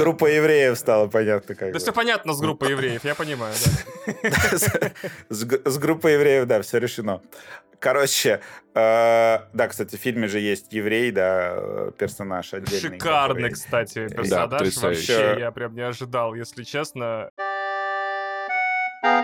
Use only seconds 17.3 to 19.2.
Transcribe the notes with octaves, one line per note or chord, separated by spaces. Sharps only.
G4 D5
F#5
B3 G#4 F5 G5 A#5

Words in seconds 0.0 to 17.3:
с группой евреев стало понятно. Как да все понятно с группой евреев, я понимаю, да. С группой евреев, да, все решено. Короче, э, да, кстати, в фильме же есть еврей, да, персонаж отдельный. Шикарный, который... кстати, персонаж. Да, Вообще, я прям не ожидал, если честно.